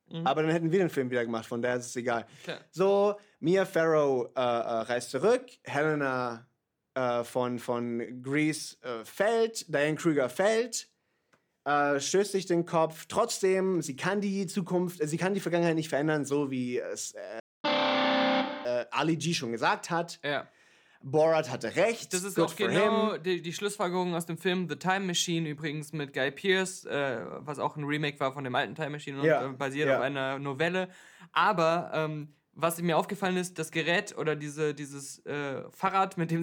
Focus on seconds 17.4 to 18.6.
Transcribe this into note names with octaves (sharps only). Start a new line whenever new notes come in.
C4 D4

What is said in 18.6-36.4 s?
Ali G schon gesagt hat. Ja. Borat hatte recht. Das ist good auch genau die, die Schlussfolgerung aus dem Film The Time Machine, übrigens mit Guy Pearce, äh, was auch ein Remake war von dem alten Time Machine und äh, basiert ja. auf einer Novelle. Aber ähm, was mir aufgefallen ist, das Gerät oder diese, dieses äh, Fahrrad, mit dem